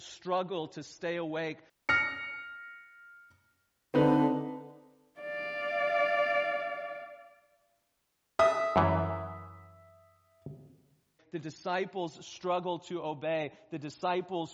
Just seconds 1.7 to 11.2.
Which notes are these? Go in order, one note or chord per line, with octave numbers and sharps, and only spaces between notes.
F6 A#6 C#7
D3 C4 D#4 B4
D5 F5
E5 D#6
F#2 E3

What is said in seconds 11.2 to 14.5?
the disciples' struggle to obey, the disciples'